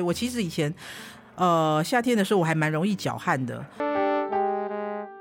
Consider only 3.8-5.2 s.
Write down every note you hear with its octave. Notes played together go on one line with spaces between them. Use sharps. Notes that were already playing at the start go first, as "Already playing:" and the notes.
Already playing: D4 A4
G4
G#3 G4
G#3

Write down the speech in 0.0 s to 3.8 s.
我其实以前。呃，夏天的时候我还蛮容易脚汗的，